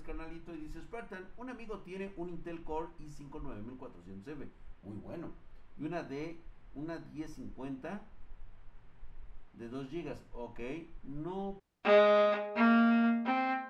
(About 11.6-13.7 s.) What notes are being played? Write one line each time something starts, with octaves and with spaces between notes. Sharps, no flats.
G#3
A#3
C4